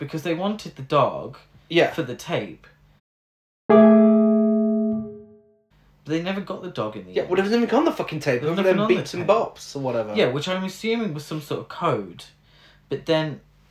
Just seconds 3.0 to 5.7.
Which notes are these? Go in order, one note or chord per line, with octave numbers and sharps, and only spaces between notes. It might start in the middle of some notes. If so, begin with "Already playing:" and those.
A3 G#4 E5 D6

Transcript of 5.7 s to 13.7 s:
but they never got the dog in the Yeah, end. well, it wasn't even on the fucking tape. It was was them beats and bops or whatever. Yeah, which I'm assuming was some sort of code, but then